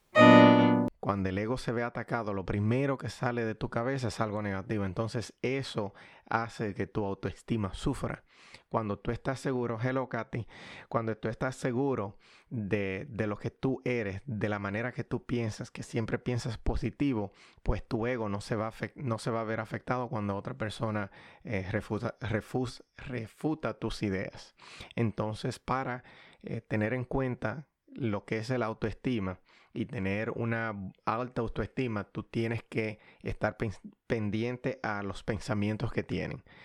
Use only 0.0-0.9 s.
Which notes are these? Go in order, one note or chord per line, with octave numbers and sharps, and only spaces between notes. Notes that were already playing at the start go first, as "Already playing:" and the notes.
A#2 F#3 B3 D4 D#5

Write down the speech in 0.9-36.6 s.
Cuando el ego se ve atacado, lo primero que sale de tu cabeza es algo negativo. Entonces eso hace que tu autoestima sufra. Cuando tú estás seguro, hello Katy, cuando tú estás seguro de, lo que tú eres, de la manera que tú piensas, que siempre piensas positivo, pues tu ego no se va a, no se va a ver afectado cuando otra persona eh, refuta, refuta, tus ideas. Entonces para eh, tener en cuenta lo que es el autoestima y tener una alta autoestima, tú tienes que estar pendiente a los pensamientos que tienen,